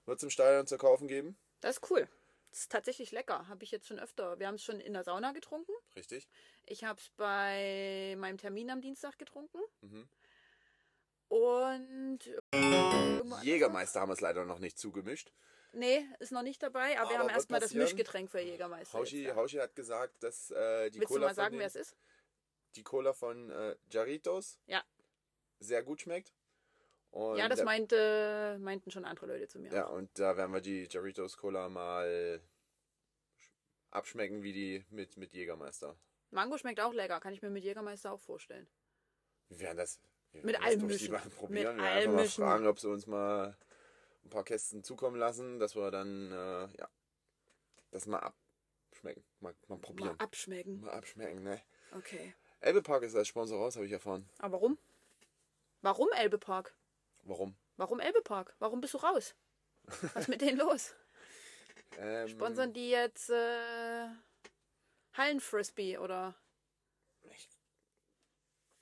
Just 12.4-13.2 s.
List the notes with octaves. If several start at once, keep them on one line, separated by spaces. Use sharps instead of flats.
C#3
A5
F#3
C#2 B5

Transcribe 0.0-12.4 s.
Wird es im Stadion zu kaufen geben? Das ist cool. Das ist tatsächlich lecker. Habe ich jetzt schon öfter. Wir haben es schon in der Sauna getrunken. Richtig. Ich habe es bei meinem Termin am Dienstag getrunken. Mhm. Und